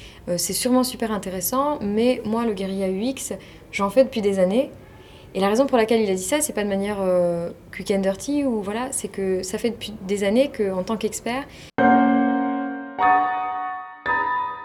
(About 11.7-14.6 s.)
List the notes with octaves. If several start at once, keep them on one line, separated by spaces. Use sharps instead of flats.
A#3 C#4 C5 F#5 G6
F#5 A#5 C#6 D#6 A6
A#5 B5 D#6 A6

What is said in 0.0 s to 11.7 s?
Euh, c'est sûrement super intéressant, mais moi, le guérilla UX, j'en fais depuis des années. Et la raison pour laquelle il a dit ça, c'est pas de manière quick and dirty, ou voilà, c'est que ça fait depuis des années qu'en tant qu'expert,